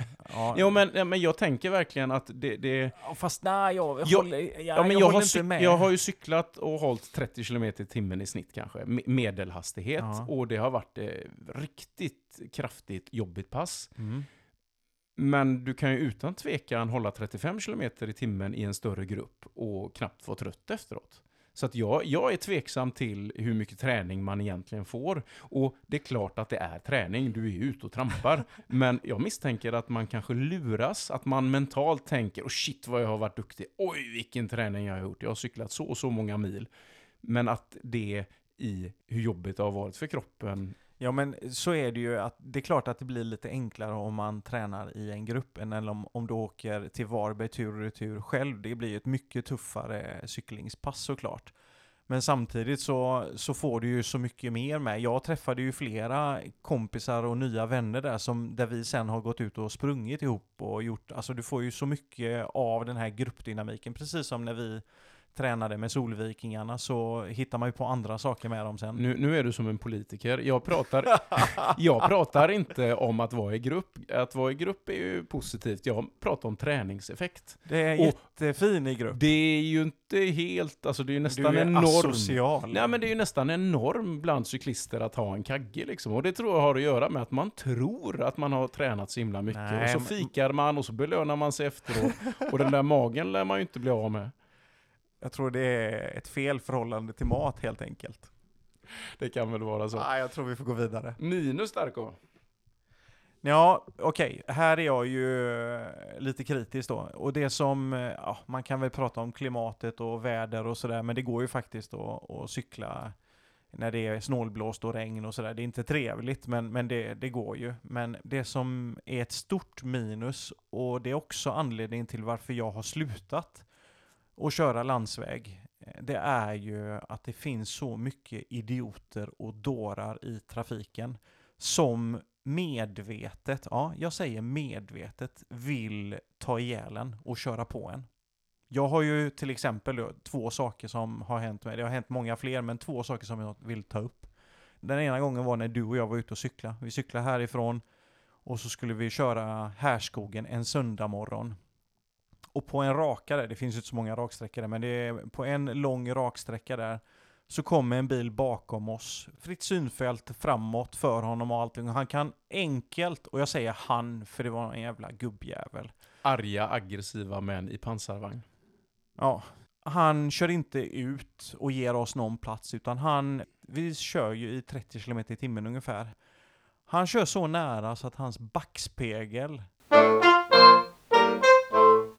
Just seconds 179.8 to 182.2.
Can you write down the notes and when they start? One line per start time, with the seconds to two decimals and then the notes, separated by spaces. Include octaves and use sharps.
179.92 A2 A3 D4
180.21 F4
180.52 A#2 F3 A#3 C5
181.12 A2 G3 A#3 A#4
181.43 C5
181.73 A2 A3 C5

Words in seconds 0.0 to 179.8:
Ja. jo, men, men jag täncker verkligen att det... det... Ja, fast nej, jag, jag, håller, jag, ja, men jag, jag, har inte med. jag har ju cyklat och hållit 30 km i timmen i snitt kanske, medelhastighet. Ja. Och det har varit eh, riktigt kraftigt jobbigt pass. Mm. Men du kan ju utan tvekan hålla 35 km i timmen i en större grupp och knappt vara trött efteråt. Så att jag, jag är tveksam till hur mycket träning man egentligen får. Och det är klart att det är träning, du är ute och trampar. men jag misstänker att man kanske luras, att man mentalt tänker oh shit vad jag har varit duktig, oj vilken träning jag har gjort, jag har cyklat så och så många mil. Men att det i hur jobbigt det har varit för kroppen Ja men så är det ju att det är klart att det blir lite enklare om man tränar i en grupp än om, om du åker till Varberg tur och retur själv. Det blir ju ett mycket tuffare cyklingspass såklart. Men samtidigt så, så får du ju så mycket mer med. Jag träffade ju flera kompisar och nya vänner där som, där vi sen har gått ut och sprungit ihop och gjort, alltså du får ju så mycket av den här gruppdynamiken, precis som när vi tränade med Solvikingarna så hittar man ju på andra saker med dem sen. Nu, nu är du som en politiker. Jag pratar, jag pratar inte om att vara i grupp. Att vara i grupp är ju positivt. Jag pratar om träningseffekt. Det är Och- jättefin i grupp. Det är ju inte helt, alltså det är ju nästan du är en norm. asocial. Nej men det är ju nästan en norm bland cyklister att ha en kagge liksom. Och det tror jag har att göra med att man tror att man har tränat så himla mycket. Nej, och så fikar man och så belönar man sig efteråt. och den där magen lär man ju inte bli av med. Jag tror det är ett fel förhållande till mat helt enkelt. Det kan väl vara så. Nej, jag tror vi får gå vidare. Minus Darko. Ja, okej. Här är jag ju eh, lite kritisk då. Och det som, eh, ja, man kan väl prata om klimatet och väder och sådär, men det går ju faktiskt att, att cykla när det är snålblåst och regn och sådär. Det är inte trevligt, men, men det, det går ju. Men det som är ett stort minus, och det är också anledningen till varför jag har slutat att köra landsväg, eh, det är ju att det finns så mycket idioter och dårar i trafiken som medvetet, ja, jag säger medvetet, vill ta ihjäl en och köra på en. Jag har ju till exempel två saker som har hänt mig. Det har hänt många fler, men två saker som jag vill ta upp. Den ena gången var när du och jag var ute och cykla. Vi cyklade härifrån och så skulle vi köra Härskogen en söndag morgon. Och på en raka där, det finns ju inte så många raksträckor där, men det är på en lång raksträcka där så kommer en bil bakom oss. Fritt synfält framåt för honom och allting. Han kan enkelt, och jag säger han, för det var en jävla gubbjävel. Arga, aggressiva män i pansarvagn. Ja, han kör inte ut och ger oss någon plats, utan han, vi kör ju i 30 km i timmen ungefär. Han kör så nära så att hans backspegel